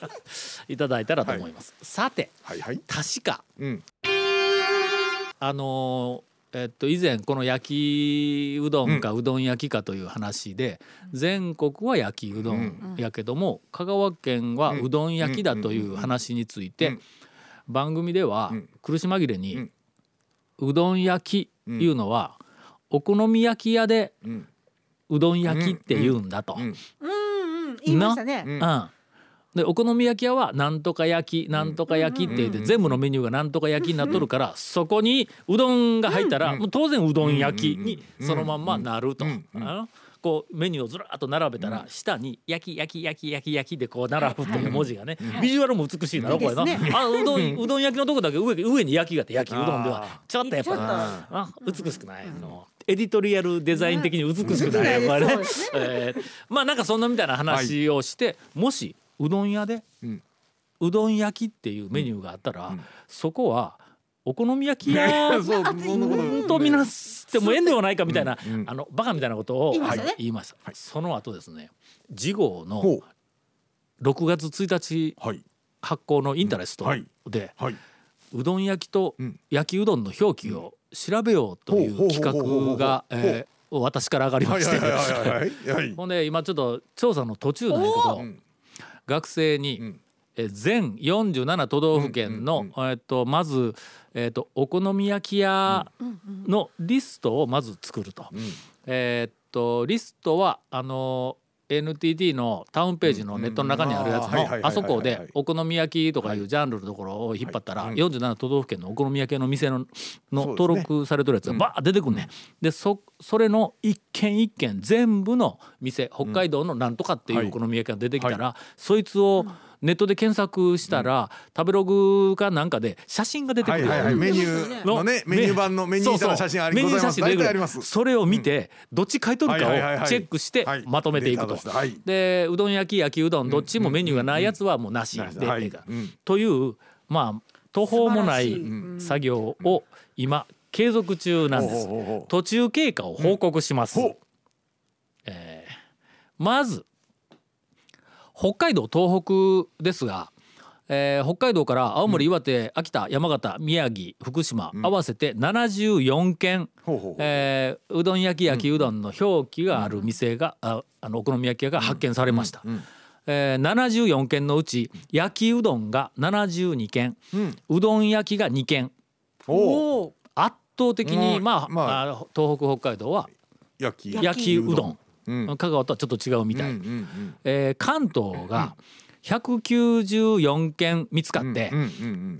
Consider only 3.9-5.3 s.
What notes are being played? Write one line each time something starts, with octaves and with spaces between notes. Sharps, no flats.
F4 G4